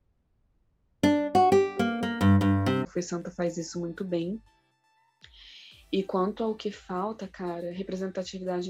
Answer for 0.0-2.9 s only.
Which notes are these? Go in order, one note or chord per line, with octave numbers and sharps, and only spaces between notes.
D4
F#4
G4
A#3
A#3
G2
G2
C3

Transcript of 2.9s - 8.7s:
Foi Santa faz isso muito bem. E quanto ao que falta, cara, representatividade